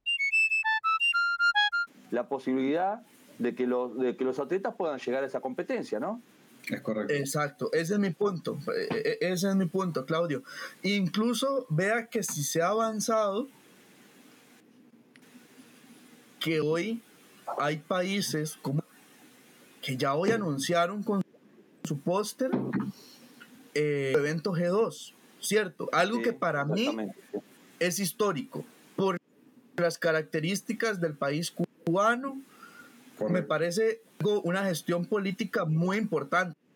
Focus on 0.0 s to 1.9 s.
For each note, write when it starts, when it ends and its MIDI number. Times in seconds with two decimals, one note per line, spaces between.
0.06 0.16 101
0.19 0.31 97
0.32 0.49 100
0.50 0.61 100
0.64 0.78 81
0.84 0.96 88
1.00 1.11 101
1.14 1.35 89
1.39 1.50 89
1.55 1.68 80
1.72 1.82 89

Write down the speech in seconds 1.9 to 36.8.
la posibilidad de que, los, de que los atletas puedan llegar a esa competencia, ¿no? Es correcto. Exacto, ese es mi punto, e, e, ese es mi punto, Claudio. Incluso vea que si se ha avanzado, que hoy hay países como que ya hoy anunciaron con su póster eh, evento G2, ¿cierto? Algo que para mí es histórico por las características del país cubano, me parece una gestión política muy importante,